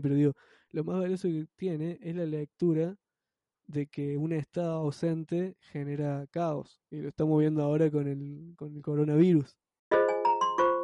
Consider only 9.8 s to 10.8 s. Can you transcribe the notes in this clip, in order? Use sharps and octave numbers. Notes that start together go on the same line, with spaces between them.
F4 G#4 C5 D#5
G#5
A#5
C6
F4 C5 C#6